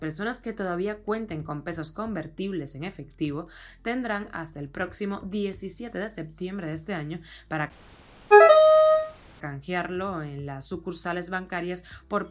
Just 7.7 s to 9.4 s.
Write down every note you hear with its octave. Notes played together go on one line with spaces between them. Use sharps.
G#4
E5
D#5